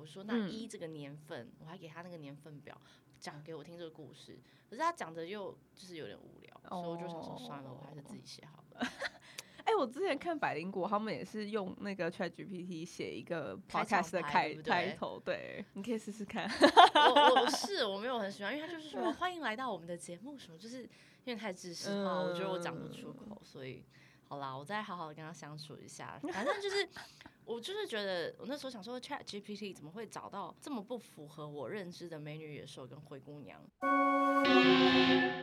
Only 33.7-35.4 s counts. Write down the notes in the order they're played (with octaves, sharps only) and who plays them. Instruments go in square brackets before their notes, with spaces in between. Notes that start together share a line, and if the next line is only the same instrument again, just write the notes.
[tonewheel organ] C#4 [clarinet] F#5 [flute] C#6
[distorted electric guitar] B3 [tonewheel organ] C4 F#4
[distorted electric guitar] E3 C5
[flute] A6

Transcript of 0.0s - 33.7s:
我说那嗯一这个年份，我还给他那个年份表讲给我听这个故事，可是他讲的又就是有点无聊，所以我就想说算了，我还是自己写好了。哎、我之前看百灵果，他们也是用那个 Chat GPT 写一个 podcast 的开开头，对，你可以试试看。我我是我没有很喜欢，因为他就是说 欢迎来到我们的节目什么，就是因为太知识化，我觉得我讲不出口，所以好啦，我再好好跟他相处一下。反正就是 我就是觉得我那时候想说，Chat GPT 怎么会找到这么不符合我认知的美女野兽跟灰姑娘？